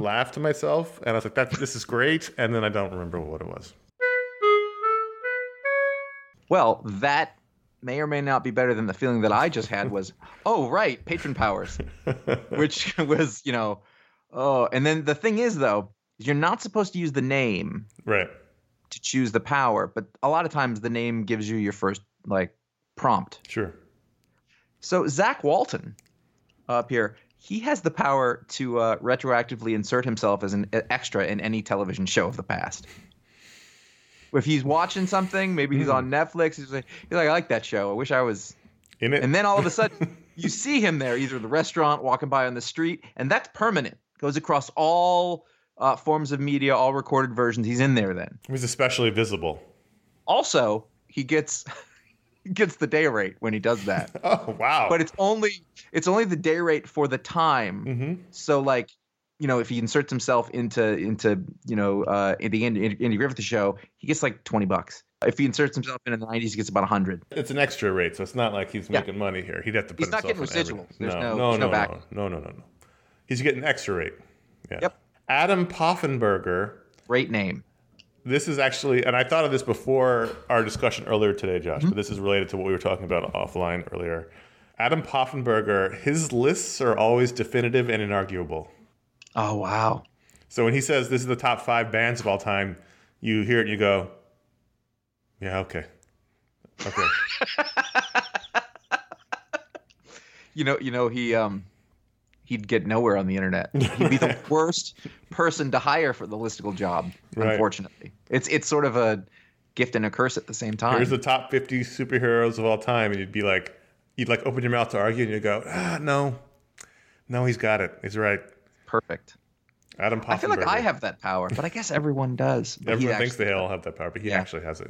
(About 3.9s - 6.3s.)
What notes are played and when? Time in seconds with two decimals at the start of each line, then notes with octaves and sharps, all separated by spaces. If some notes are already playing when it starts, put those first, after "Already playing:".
4.01 B4
4.42 G#4
4.83 A4
5.24 B4
5.65 C#5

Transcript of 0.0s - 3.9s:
laugh to myself. And I was like, that, this is great. And then I don't remember what it was.